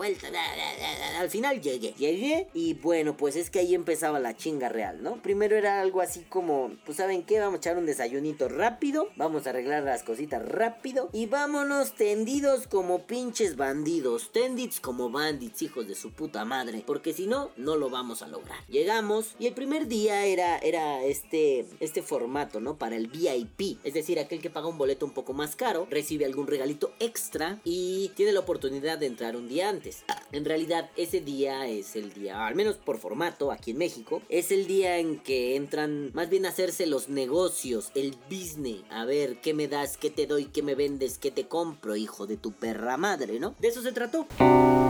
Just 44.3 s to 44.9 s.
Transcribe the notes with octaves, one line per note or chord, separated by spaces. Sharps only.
C3 D4 F#4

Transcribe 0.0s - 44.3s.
vuelta. Al final llegué. Llegué y bueno, pues es que ahí empezaba la chinga real, ¿no? Primero era algo así como, pues saben qué, vamos a echar un desayunito rápido, vamos a arreglar las cositas rápido y vámonos tendidos como pinches bandidos, tendits como bandits, hijos de su puta madre, porque si no, no lo vamos a lograr. Llegamos y el primer día era, era este, este formato, ¿no? Para el VIP, es decir, aquel que paga un boleto un poco más caro, recibe algún regalito extra y tiene la oportunidad de entrar un día antes. En realidad, ese día es el día, al menos por formato aquí en México, es el día en que entran más bien a hacerse los negocios, el business. A ver, ¿qué me das? ¿Qué te doy? ¿Qué me vendes? ¿Qué te compro, hijo de tu perra madre, no? De eso se trató.